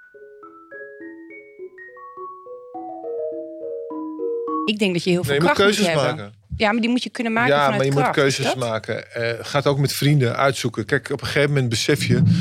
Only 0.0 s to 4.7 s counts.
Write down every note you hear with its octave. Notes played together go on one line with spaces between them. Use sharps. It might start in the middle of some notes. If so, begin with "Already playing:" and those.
Already playing: F#6
G#4 C#5
E4 E6
G#4 C#5 G#6
E4 A#6
G#4 C#5 C#7
F#4
A#6
B4
C#6
F#4 C#6
B4
E4 F#5
E5
A#4 C#5 E5
D#5
E4 D#5
A#4 C#5
D#4 B5
F#4 A#4
D#4 C#6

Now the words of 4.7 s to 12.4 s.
En ik denk dat je heel veel Nee, je moet kracht moet keuzes maken. Ja, maar die moet je kunnen maken Ja, vanuit maar je moet keuzes maken. Eh gaat ook met vrienden uitzoeken. Kijk, op een gegeven moment besef je